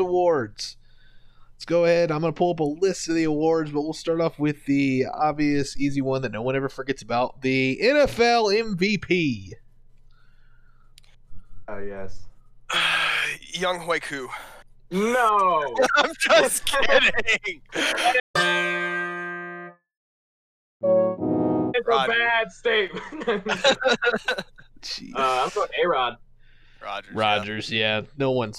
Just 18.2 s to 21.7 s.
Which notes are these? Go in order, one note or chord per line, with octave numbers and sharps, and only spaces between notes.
F3 D5
A2 F#3 C#5
F2 G#2 B2 E3 D#4